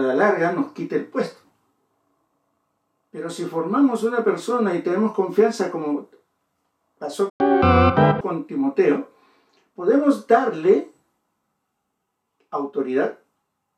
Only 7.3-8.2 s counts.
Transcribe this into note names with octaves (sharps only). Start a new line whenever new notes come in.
C#4 F#4 G4
F2 B3 C5 F#5 D6 E6
D3 G#3 A#4 B4 E5 G5